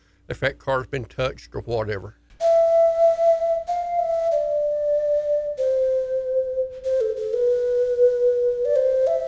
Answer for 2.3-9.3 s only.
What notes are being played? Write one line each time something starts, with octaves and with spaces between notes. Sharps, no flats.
E5
F5
E5
D5
C5
C5
A4
A4
B4
D5
C5
E5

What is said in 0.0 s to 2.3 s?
if that car's been touched or whatever.